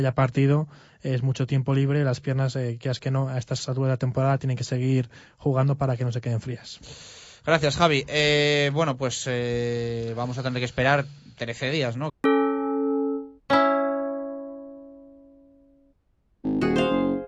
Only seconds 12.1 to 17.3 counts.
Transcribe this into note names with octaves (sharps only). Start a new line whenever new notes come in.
C#4 A4
C#4 E4
G#1
D#1 F#4 G#4
C5 F5
F#1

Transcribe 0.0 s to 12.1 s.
haya partido es mucho tiempo libre. Las piernas, eh, que que no, a estas alturas de la temporada tienen que seguir jugando para que no se queden frías. Gracias, Javi. Eh, bueno, pues eh, vamos a tener que esperar 13 días, ¿no?